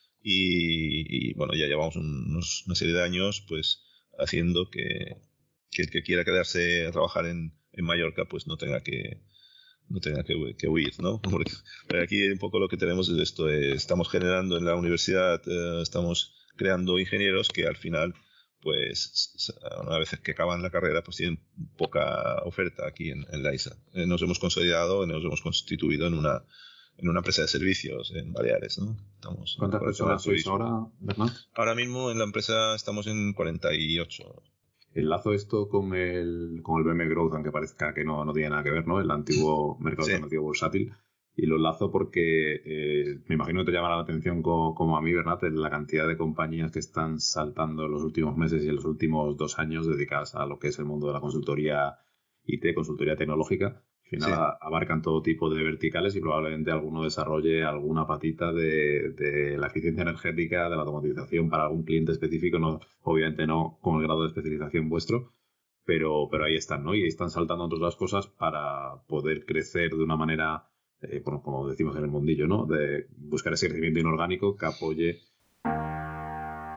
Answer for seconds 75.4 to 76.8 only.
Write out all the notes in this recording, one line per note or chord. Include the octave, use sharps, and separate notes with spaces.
D#2 D#3 A#3